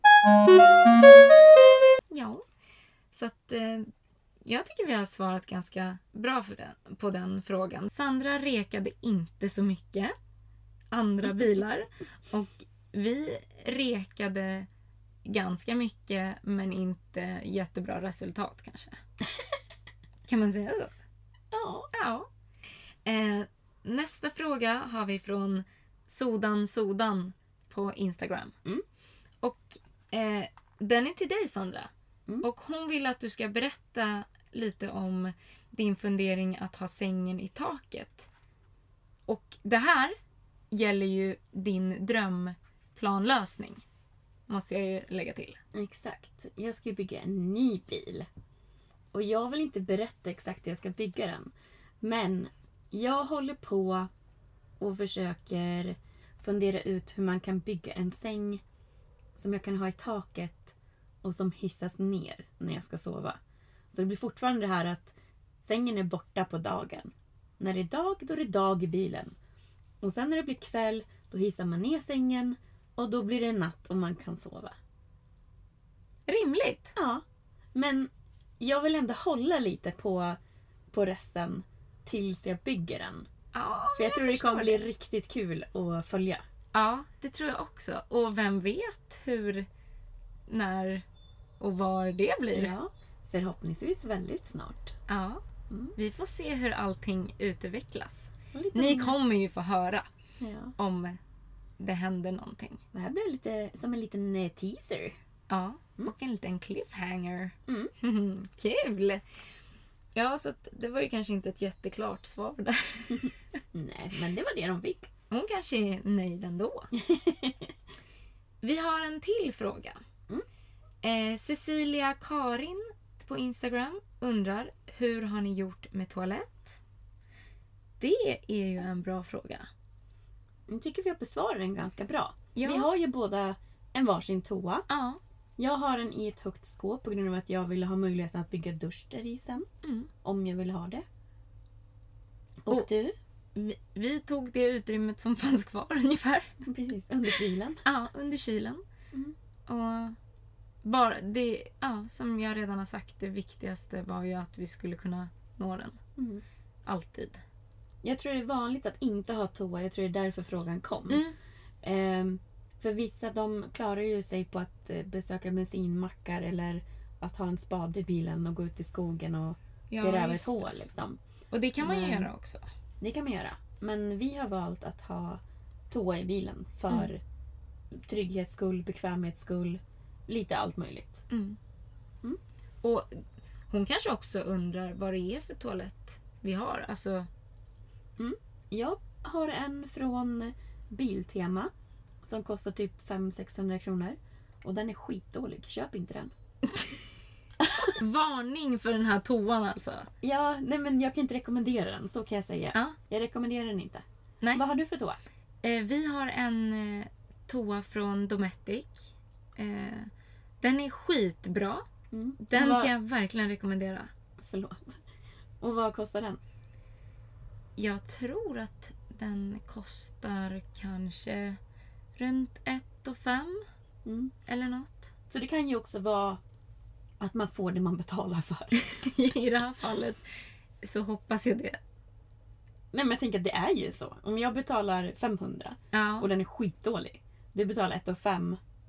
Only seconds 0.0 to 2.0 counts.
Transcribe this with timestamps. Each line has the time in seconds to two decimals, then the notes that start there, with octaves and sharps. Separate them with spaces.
0.05 G#5
0.25 G#3
0.47 F#4
0.59 F5
0.85 A#3
1.03 C#5
1.30 D#5
1.56 C5
1.81 C5